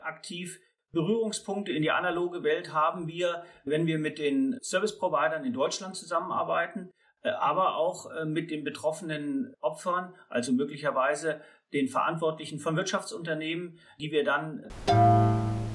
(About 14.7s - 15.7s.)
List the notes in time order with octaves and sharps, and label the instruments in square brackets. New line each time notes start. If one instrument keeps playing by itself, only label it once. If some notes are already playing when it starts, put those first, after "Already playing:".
[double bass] A2 [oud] G3 F5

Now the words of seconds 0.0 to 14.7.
aktiv. Berührungspunkte in die analoge Welt haben wir, wenn wir mit den Service-Providern in Deutschland zusammenarbeiten, aber auch äh, mit den betroffenen Opfern, also möglicherweise den Verantwortlichen von Wirtschaftsunternehmen, die wir dann